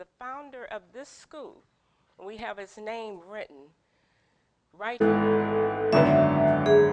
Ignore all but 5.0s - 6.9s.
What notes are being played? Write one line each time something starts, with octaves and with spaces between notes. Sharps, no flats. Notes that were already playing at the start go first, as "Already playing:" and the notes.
Already playing: G#1 G#2 E3 B3 E4 A4
G#1 F#2 D3 F#3 B3 E5
G#4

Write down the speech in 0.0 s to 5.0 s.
the founder of this school. We have his name written right